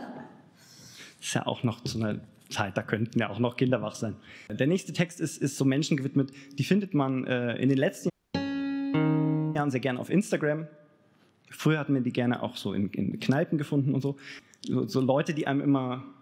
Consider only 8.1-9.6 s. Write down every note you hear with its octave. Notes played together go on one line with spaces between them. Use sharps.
C#4
D#3